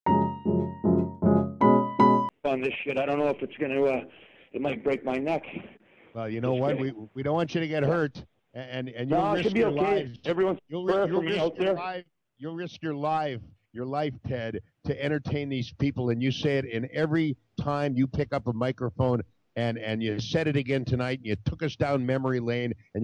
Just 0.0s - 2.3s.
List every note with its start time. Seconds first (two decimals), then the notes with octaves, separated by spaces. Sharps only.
0.06 F#2 C#3 F3 G#3 A#5
0.45 F#2 C#3 F3 G#3
0.84 F#2 C#3 F3 G#3
1.22 F#2 C#3 F3 G#3
1.61 B2 G#3 C#4 B5
1.99 B2 G#3 C#4 B5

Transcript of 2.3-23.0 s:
on this shit. I don't know if it's going to, uh, it might break my neck. Well, you know Just what? kidding. We we don't want you to get hurt, and and you'll No, risk be your okay. lives. Everyone's you'll, you'll risk out your there. life. You'll risk your life, your life, Ted, to entertain these people. And you say it in every time you pick up a microphone. And, and you said it again tonight, and you took us down memory lane, and